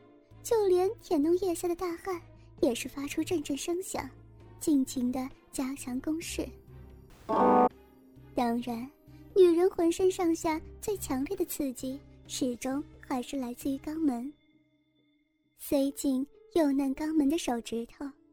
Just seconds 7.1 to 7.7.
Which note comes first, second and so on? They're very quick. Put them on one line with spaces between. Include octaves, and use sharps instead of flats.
A3 D#3 G3 B3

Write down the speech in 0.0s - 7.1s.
就连舔弄腋下的大汉，也是发出阵阵声响。尽情的加强攻势。